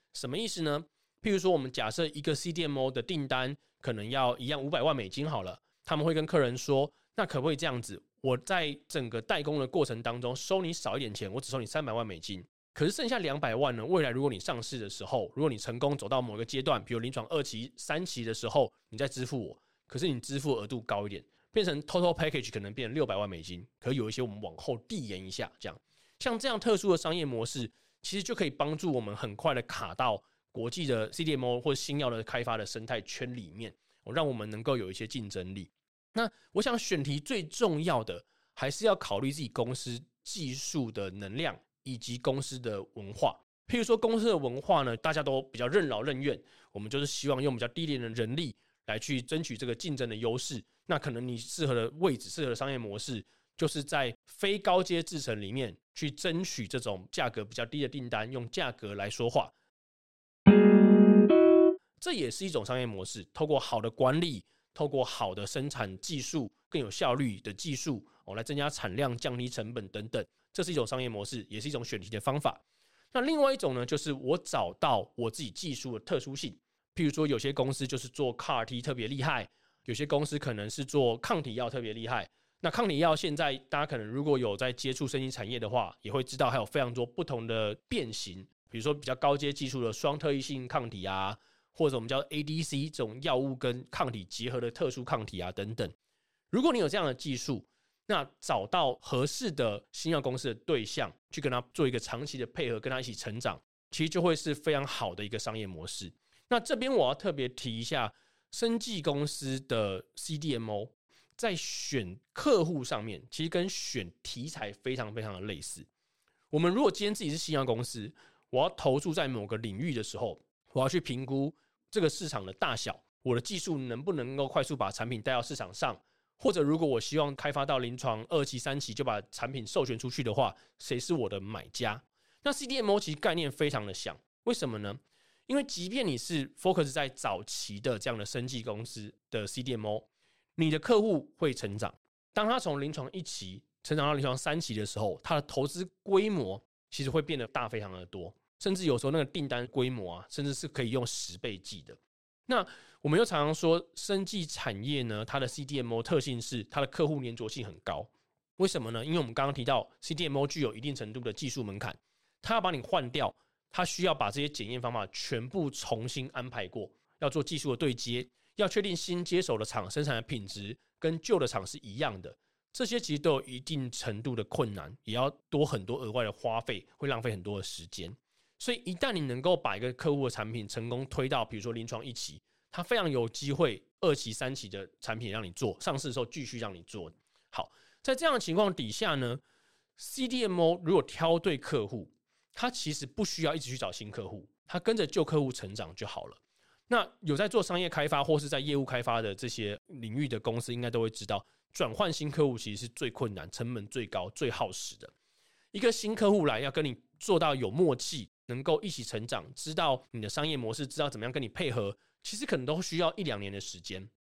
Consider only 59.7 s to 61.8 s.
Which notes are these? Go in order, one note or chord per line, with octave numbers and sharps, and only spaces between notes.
G3 G#3 A#3 F#4 G#4
E4 F#4 D#5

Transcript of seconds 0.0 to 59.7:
什么意思呢？譬如说，我们假设一个 CDMO 的订单可能要一样五百万美金好了，他们会跟客人说：“那可不可以这样子？”我在整个代工的过程当中收你少一点钱，我只收你三百万美金。可是剩下两百万呢？未来如果你上市的时候，如果你成功走到某个阶段，比如临床二期、三期的时候，你再支付我。可是你支付额度高一点，变成 total package 可能变六百万美金，可有一些我们往后递延一下，这样 像这样特殊的商业模式，其实就可以帮助我们很快的卡到国际的 CDMO 或新药的开发的生态圈里面，让我们能够有一些竞争力。那我想选题最重要的还是要考虑自己公司技术的能量以及公司的文化。譬如说公司的文化呢，大家都比较任劳任怨，我们就是希望用比较低廉的人力。来去争取这个竞争的优势，那可能你适合的位置、适合的商业模式，就是在非高阶制程里面去争取这种价格比较低的订单，用价格来说话，